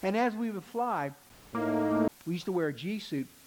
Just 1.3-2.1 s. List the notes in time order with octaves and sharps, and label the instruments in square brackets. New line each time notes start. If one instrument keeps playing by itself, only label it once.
[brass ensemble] A2 A3 D#4 [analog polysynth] A#3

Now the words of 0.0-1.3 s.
And as we would fly,